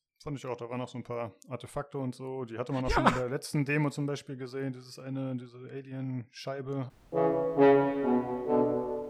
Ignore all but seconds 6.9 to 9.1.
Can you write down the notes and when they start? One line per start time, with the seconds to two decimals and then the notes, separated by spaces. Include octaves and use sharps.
7.12 C#3 E3
7.56 C#3
8.01 B2
8.45 B2 D3